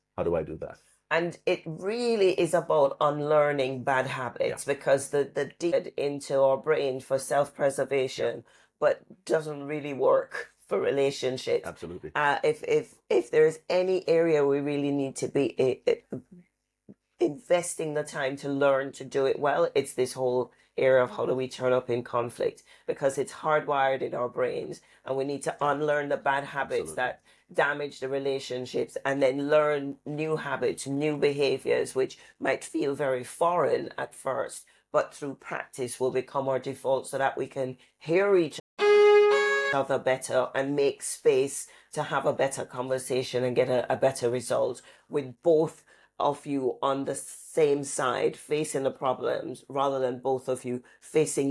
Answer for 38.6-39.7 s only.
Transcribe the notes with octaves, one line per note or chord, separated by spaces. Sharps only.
G#4
C#5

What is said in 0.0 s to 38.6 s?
How do I do that? And it really is about unlearning bad habits because the, the deed into our brain for self preservation, but doesn't really work for relationships. Absolutely. Uh, if, if, if there's any area we really need to be i- i- investing the time to learn to do it well, it's this whole area of how do we turn up in conflict because it's hardwired in our brains and we need to unlearn the bad habits Absolutely. that damage the relationships and then learn new habits, new behaviors, which might feel very foreign at first, but through practice will become our default so that we can hear each